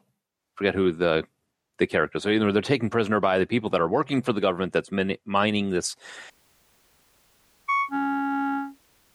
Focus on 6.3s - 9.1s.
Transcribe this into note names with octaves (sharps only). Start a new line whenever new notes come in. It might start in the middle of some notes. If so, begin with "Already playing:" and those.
C#6
C#4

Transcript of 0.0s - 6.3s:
Forget who the the character. So either they're taken prisoner by the people that are working for the government that's min- mining this